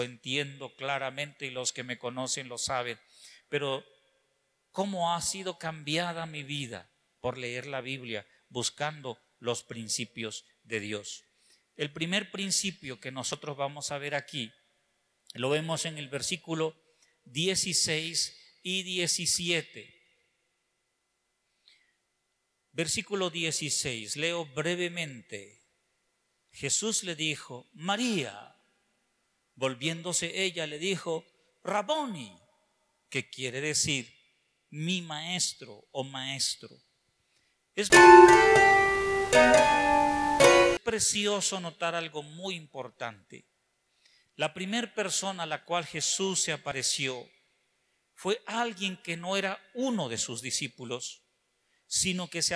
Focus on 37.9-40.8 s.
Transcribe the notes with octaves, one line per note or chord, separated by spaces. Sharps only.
F4 F#4 A5
G4 A4
G4
B3 D#4
D4 G#5
C#4 F4 F#4 B4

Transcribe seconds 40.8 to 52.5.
precioso notar algo muy importante. La primera persona a la cual Jesús se apareció fue alguien que no era uno de sus discípulos, sino que se